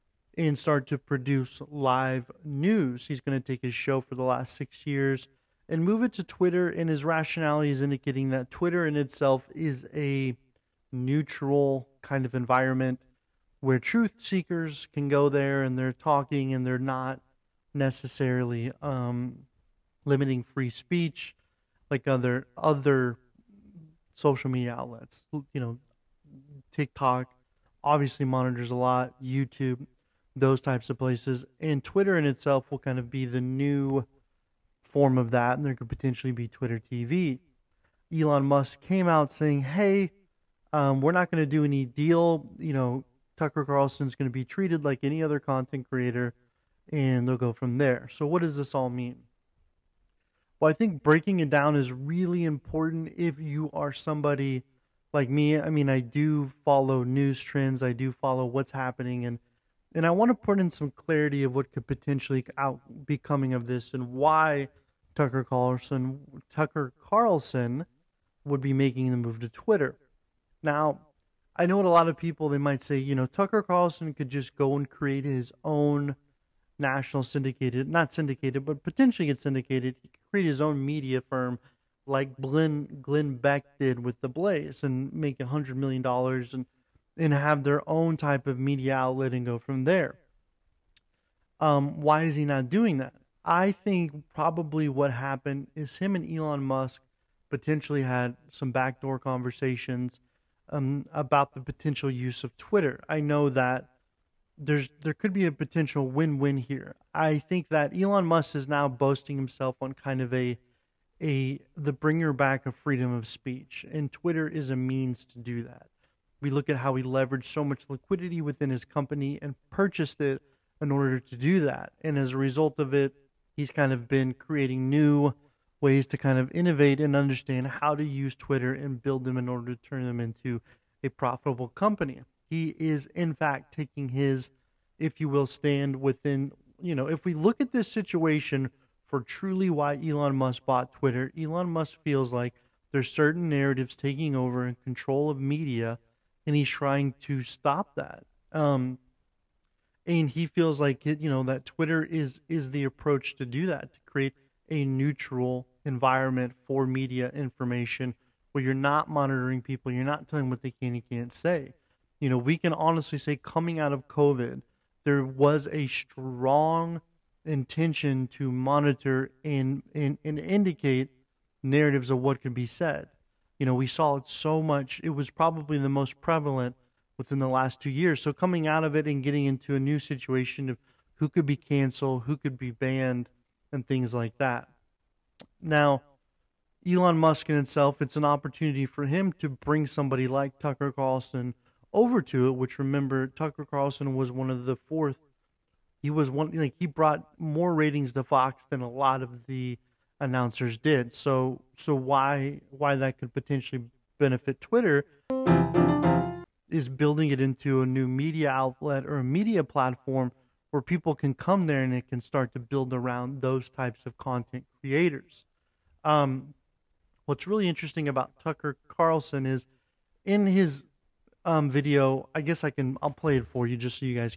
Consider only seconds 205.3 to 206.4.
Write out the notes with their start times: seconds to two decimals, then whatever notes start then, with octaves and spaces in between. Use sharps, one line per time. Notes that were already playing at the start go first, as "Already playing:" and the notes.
Already playing: C4
205.46 E2 C3 F3
205.74 E2 C3 F3 D4
205.88 D4
206.03 E2 C3 F3 F4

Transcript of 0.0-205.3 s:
and start to produce live news. He's going to take his show for the last six years and move it to Twitter. And his rationality is indicating that Twitter in itself is a neutral kind of environment where truth seekers can go there and they're talking and they're not necessarily um, limiting free speech like other other social media outlets. You know, TikTok obviously monitors a lot, YouTube, those types of places, and Twitter in itself will kind of be the new form of that, and there could potentially be Twitter TV. Elon Musk came out saying, "Hey, um, we're not going to do any deal. You know, Tucker Carlson's going to be treated like any other content creator, and they'll go from there." So, what does this all mean? Well, I think breaking it down is really important if you are somebody like me. I mean, I do follow news trends, I do follow what's happening, and and I want to put in some clarity of what could potentially out be coming of this and why Tucker Carlson Tucker Carlson would be making the move to Twitter. Now, I know what a lot of people they might say, you know, Tucker Carlson could just go and create his own national syndicated, not syndicated, but potentially get syndicated. He could create his own media firm like Glenn Glenn Beck did with the Blaze and make a hundred million dollars and and have their own type of media outlet and go from there. Um, why is he not doing that? I think probably what happened is him and Elon Musk potentially had some backdoor conversations um, about the potential use of Twitter. I know that there's there could be a potential win-win here. I think that Elon Musk is now boasting himself on kind of a a the bringer back of freedom of speech, and Twitter is a means to do that. We look at how he leveraged so much liquidity within his company and purchased it in order to do that, and as a result of it, he's kind of been creating new ways to kind of innovate and understand how to use Twitter and build them in order to turn them into a profitable company. He is, in fact, taking his, if you will, stand within, you know, if we look at this situation for truly why Elon Musk bought Twitter, Elon Musk feels like there's certain narratives taking over and control of media, and he's trying to stop that. Um, and he feels like you know that Twitter is is the approach to do that to create a neutral environment for media information where you're not monitoring people, you're not telling what they can and can't say. You know, we can honestly say coming out of COVID, there was a strong intention to monitor and, and, and indicate narratives of what could be said. You know, we saw it so much. It was probably the most prevalent within the last two years. So coming out of it and getting into a new situation of who could be canceled, who could be banned, and things like that. Now, Elon Musk in itself, it's an opportunity for him to bring somebody like Tucker Carlson over to it, which remember, Tucker Carlson was one of the fourth. He was one, like, he brought more ratings to Fox than a lot of the announcers did. So, so why, why that could potentially benefit Twitter